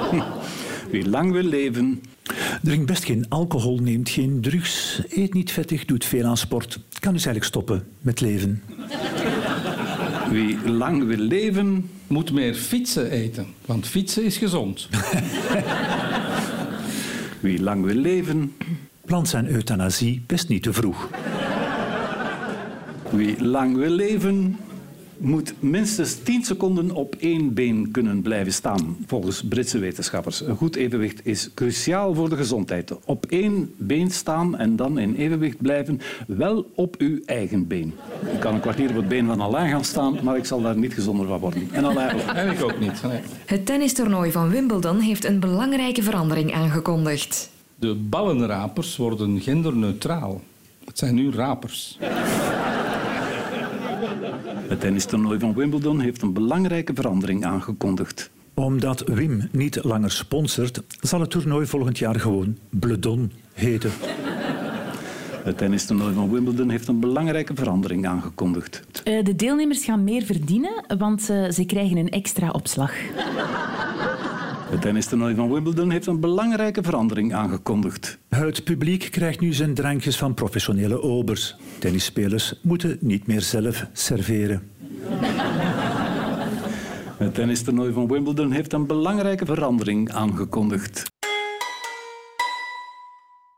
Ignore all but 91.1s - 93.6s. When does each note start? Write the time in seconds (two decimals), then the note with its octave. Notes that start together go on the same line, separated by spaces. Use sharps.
91.23 G#4
91.61 B5
91.84 A#4
92.39 B5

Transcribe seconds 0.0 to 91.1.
wie lang wil leven, Drink best geen alcohol, neemt geen drugs, eet niet vettig, doet veel aan sport. Kan dus eigenlijk stoppen met leven. wie lang wil leven, Moet meer fietsen eten, want fietsen is gezond. wie lang wil leven, Plant zijn euthanasie best niet te vroeg. Wie lang wil leven, moet minstens 10 seconden op één been kunnen blijven staan, volgens Britse wetenschappers. Een goed evenwicht is cruciaal voor de gezondheid. Op één been staan en dan in evenwicht blijven, wel op uw eigen been. Ik kan een kwartier op het been van Alain gaan staan, maar ik zal daar niet gezonder van worden. En Alain ook. En ik ook niet. Nee. het tennistoernooi van Wimbledon heeft een belangrijke verandering aangekondigd. De ballenrapers worden genderneutraal. Het zijn nu rapers. Het tennistoernooi van Wimbledon heeft een belangrijke verandering aangekondigd. Omdat Wim niet langer sponsort, zal het toernooi volgend jaar gewoon Bledon heten. Het tennistoernooi van Wimbledon heeft een belangrijke verandering aangekondigd. Eh, de deelnemers gaan meer verdienen, want eh, ze krijgen een extra opslag. Het tennistoernooi van Wimbledon heeft een belangrijke verandering aangekondigd. Het publiek krijgt nu zijn drankjes van professionele obers. Tennisspelers moeten niet meer zelf serveren. Het tennistoernooi van Wimbledon heeft een belangrijke verandering aangekondigd.